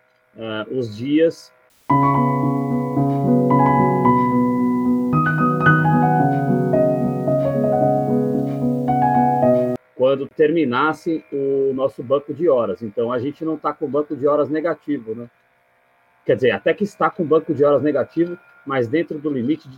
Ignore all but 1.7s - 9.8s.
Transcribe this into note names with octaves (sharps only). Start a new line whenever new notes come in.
C#3 B5
C#6
B3 B5
C#3
B3
C#3
F#3 B3
C#3 B5
G#5
B5
F#3 B3
B2 B5
B3
B2
B3
D#3 D#6
F#6
F#3 B3 D#6
D#6
D#3 F#6
G#5
F#3 B3
F#5
C#3
F#3 B3
C#3 D#5
F#3 B3
C#3 D#5
C#5
G#3 B3
D#5
F#5
C#3 D#5
G#3 B3
C#3
B3
C#3 F#5
G#5
B3 F#5
B2 D#5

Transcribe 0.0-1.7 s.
uh, os dias